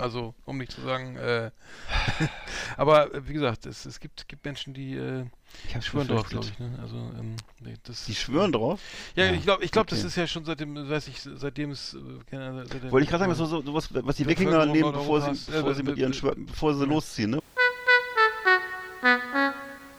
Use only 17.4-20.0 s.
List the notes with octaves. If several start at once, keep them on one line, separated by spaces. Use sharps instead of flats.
B4
B4
A4
F#4
B3
C#4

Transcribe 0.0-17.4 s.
Also um nicht zu sagen, äh, aber äh, wie gesagt, es, es gibt, gibt Menschen, die äh, Ich hab's schwören drauf, glaube ich. Ne? Also ähm, nee, das Die schwören drauf? ja, Ja, ich glaube, ich glaube, das okay. ist ja schon seitdem, weiß ich, seitdem es, äh, Wollte ich gerade sagen, was, so, so, was, was die Wikinger nehmen, bevor sie, Europas, äh, bevor sie mit ihren Schwör bevor sie losziehen, ne?